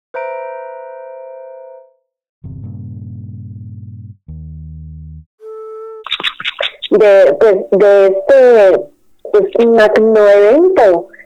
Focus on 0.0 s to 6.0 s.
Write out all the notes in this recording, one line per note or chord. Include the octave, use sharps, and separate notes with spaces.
B4 C5 E5 A#5 D7
G1 E2 C3
G2 A#2 C#3
D#2
A4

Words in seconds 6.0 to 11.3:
de, pues, de este pues, magno evento.